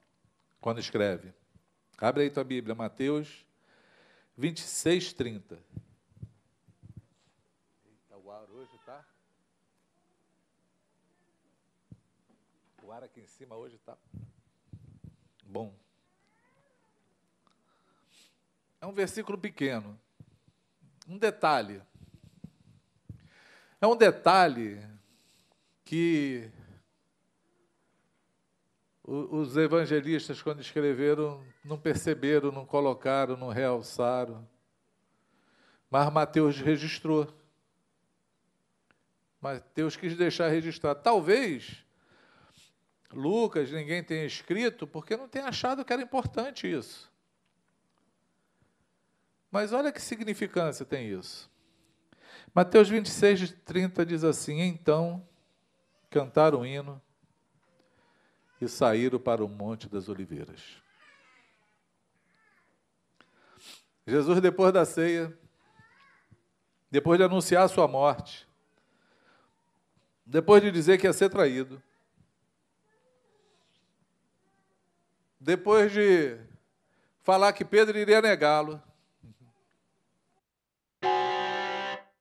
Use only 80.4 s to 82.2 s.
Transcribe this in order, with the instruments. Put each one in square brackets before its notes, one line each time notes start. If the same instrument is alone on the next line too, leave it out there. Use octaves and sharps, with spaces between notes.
[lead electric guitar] G3 C5 [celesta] F#4 F#5 G#5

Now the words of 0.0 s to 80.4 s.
quando escreve. Abre aí tua Bíblia, Mateus 26, 30. Eita, o ar hoje tá. O ar aqui em cima hoje tá bom. É um versículo pequeno. Um detalhe. É um detalhe que os evangelistas, quando escreveram, não perceberam, não colocaram, não realçaram. Mas Mateus registrou. Mateus quis deixar registrado. Talvez Lucas ninguém tenha escrito porque não tem achado que era importante isso. Mas olha que significância tem isso. Mateus 26, 30 diz assim: Então cantaram um hino e saíram para o Monte das Oliveiras. Jesus, depois da ceia, depois de anunciar a sua morte, depois de dizer que ia ser traído, depois de falar que Pedro iria negá-lo,